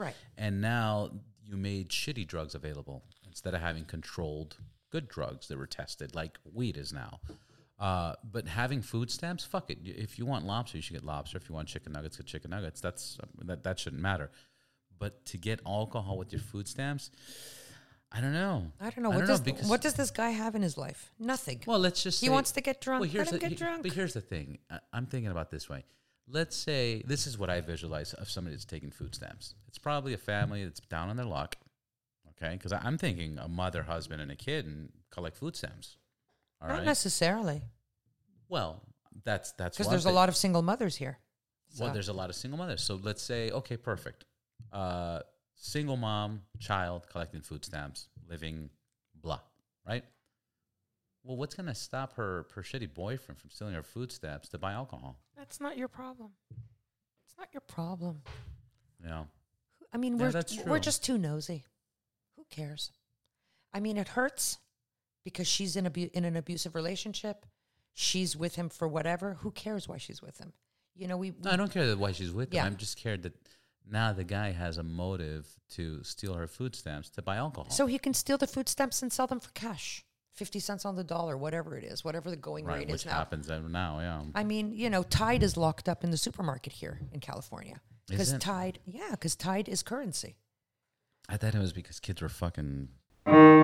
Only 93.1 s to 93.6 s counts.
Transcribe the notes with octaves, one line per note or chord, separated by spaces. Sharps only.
D#3